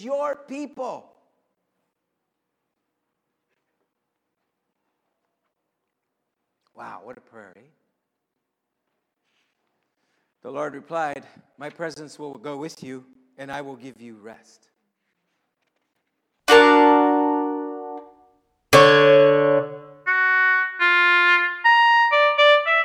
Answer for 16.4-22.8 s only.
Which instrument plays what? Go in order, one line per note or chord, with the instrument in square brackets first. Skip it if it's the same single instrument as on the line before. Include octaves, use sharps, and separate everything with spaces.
[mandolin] D4 F#4 A#4 A5
[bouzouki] D3 C#5
[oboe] F#4
F4
A#5
D5
D5
E5